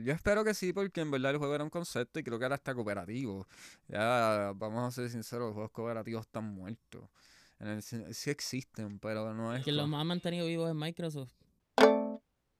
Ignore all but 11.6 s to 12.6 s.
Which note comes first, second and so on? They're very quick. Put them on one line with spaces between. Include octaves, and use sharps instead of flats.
C4 A3 D5